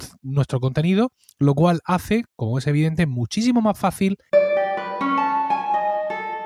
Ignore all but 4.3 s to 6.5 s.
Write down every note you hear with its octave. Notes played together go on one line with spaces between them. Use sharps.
D5
G4
B4
C#4
A5
G#5
D#5
A4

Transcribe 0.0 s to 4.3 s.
nuestro contenido, lo cual hace, como es evidente, muchísimo más fácil